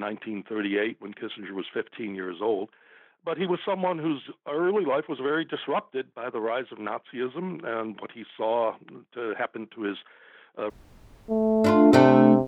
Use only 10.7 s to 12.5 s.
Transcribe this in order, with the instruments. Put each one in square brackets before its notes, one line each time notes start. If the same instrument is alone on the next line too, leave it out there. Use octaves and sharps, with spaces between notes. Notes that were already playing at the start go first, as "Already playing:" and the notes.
[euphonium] A3
[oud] D4 E4 F4
[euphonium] C3 [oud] A3 D4